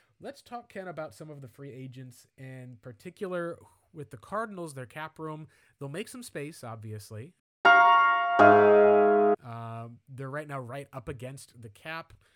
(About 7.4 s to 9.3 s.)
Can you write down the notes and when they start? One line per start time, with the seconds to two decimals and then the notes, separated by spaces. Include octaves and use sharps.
7.65 F5 A#5 C#6
8.39 G#2 G#4 E5 F5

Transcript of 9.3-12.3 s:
Um, they're right now right up against the cap.